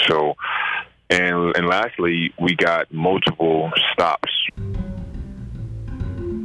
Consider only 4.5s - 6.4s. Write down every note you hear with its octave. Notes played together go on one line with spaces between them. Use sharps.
G2
F#3
C2
G3
A#1
A1
C4
F#2
F4
A3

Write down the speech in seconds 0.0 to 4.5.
So, and and lastly, we got multiple stops.